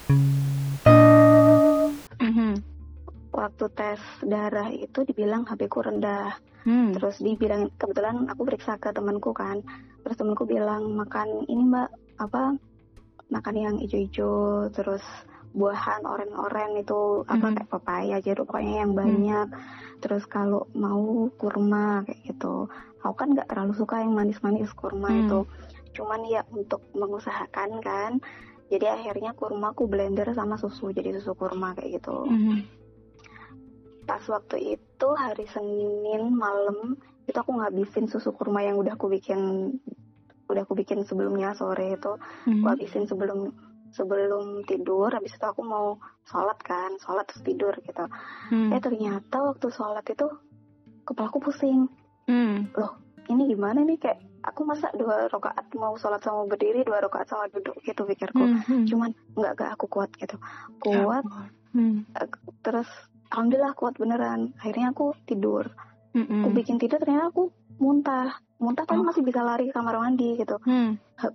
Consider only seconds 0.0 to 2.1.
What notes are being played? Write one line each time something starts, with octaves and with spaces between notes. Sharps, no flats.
C#3
A#2 D4 D#5